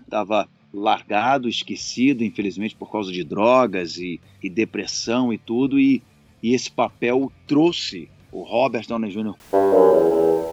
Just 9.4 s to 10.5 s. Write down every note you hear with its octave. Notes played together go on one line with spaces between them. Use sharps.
G2
F#2
E2
E2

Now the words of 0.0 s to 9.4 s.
Tava largado, esquecido, infelizmente por causa de drogas e, e depressão e tudo, e, e esse papel trouxe o Robert Downey Jr.